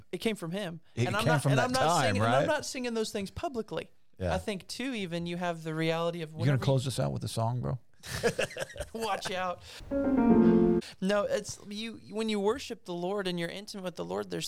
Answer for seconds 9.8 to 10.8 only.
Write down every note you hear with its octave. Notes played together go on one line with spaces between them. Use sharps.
C#4
C4
A#3
F3 A3